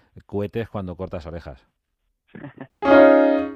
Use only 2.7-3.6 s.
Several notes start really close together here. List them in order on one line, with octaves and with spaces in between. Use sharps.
G#4 C#4 F4 D#4 C#5